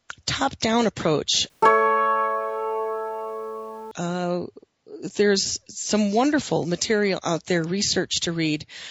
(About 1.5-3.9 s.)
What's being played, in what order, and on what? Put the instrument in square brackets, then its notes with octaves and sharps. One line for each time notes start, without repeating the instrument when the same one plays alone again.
[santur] A3 C#5